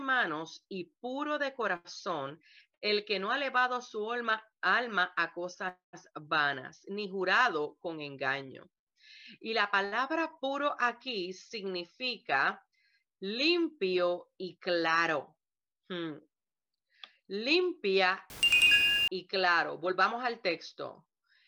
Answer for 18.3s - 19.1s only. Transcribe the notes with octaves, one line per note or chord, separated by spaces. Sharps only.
F7
D#7
F7
G#6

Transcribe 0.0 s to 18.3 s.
manos y puro de corazón, el que no ha elevado su alma, a cosas vanas, ni jurado con engaño. Y la palabra puro aquí significa limpio y claro. Hmm. Limpia